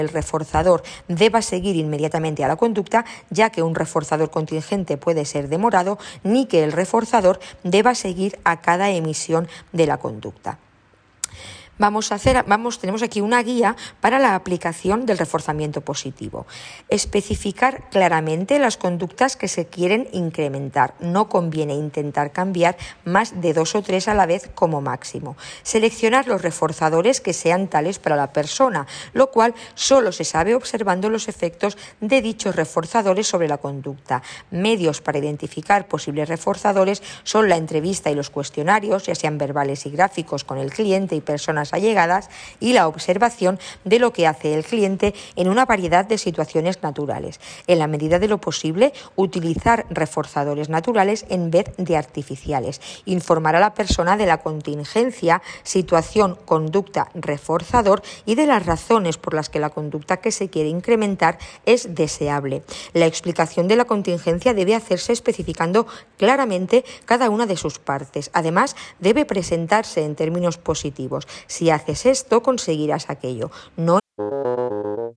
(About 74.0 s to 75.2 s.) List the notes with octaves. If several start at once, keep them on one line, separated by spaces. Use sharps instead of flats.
G#2
C#3
B2
B2
G#2
G#2
A#2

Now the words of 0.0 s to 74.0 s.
el reforzador deba seguir inmediatamente a la conducta, ya que un reforzador contingente puede ser demorado, ni que el reforzador deba seguir a cada emisión de la conducta vamos a hacer, vamos, tenemos aquí una guía para la aplicación del reforzamiento positivo. Especificar claramente las conductas que se quieren incrementar. No conviene intentar cambiar más de dos o tres a la vez como máximo. Seleccionar los reforzadores que sean tales para la persona, lo cual solo se sabe observando los efectos de dichos reforzadores sobre la conducta. Medios para identificar posibles reforzadores son la entrevista y los cuestionarios, ya sean verbales y gráficos con el cliente y personas allegadas y la observación de lo que hace el cliente en una variedad de situaciones naturales. En la medida de lo posible, utilizar reforzadores naturales en vez de artificiales. Informar a la persona de la contingencia, situación, conducta, reforzador y de las razones por las que la conducta que se quiere incrementar es deseable. La explicación de la contingencia debe hacerse especificando claramente cada una de sus partes. Además, debe presentarse en términos positivos. Si haces esto, conseguirás aquello. No